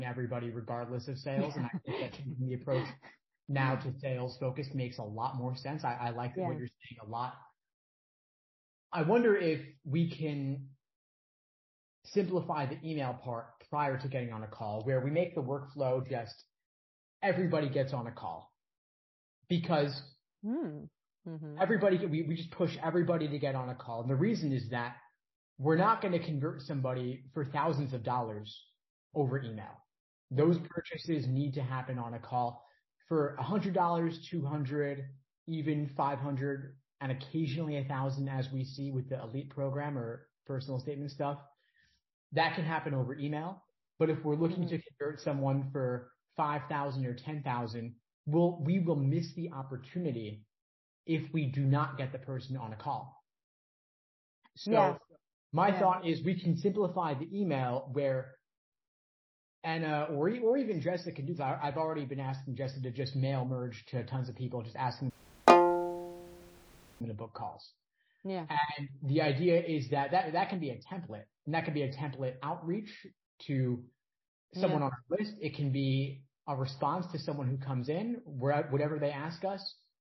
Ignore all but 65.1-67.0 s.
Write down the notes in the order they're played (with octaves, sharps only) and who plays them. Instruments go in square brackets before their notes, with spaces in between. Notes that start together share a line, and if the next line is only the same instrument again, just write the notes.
[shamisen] F3 F4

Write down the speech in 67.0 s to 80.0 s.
them to book calls. Yeah. And the idea is that that that can be a template, and that can be a template outreach to someone yeah. on our list. It can be a response to someone who comes in, whatever they ask us.